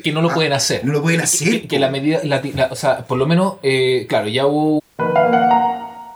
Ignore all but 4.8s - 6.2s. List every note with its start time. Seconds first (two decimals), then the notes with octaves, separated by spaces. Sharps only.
4.99 D#3 B4
5.16 F5
5.25 A#3
5.33 F#5
5.51 A#5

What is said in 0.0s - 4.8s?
que no lo ah, pueden hacer. No lo pueden Que- hacer. Que, que la medida, la- la- o sea, por lo menos, eh, claro, ya hubo